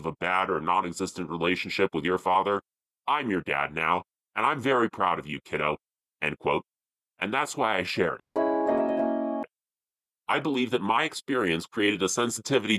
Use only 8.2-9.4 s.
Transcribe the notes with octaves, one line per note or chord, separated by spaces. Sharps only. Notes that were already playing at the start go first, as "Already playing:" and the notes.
G#3 C#4 E4 B5
F#3 A#3 C#4 E4 D#5
E5
D#5
A#3 C#4 E4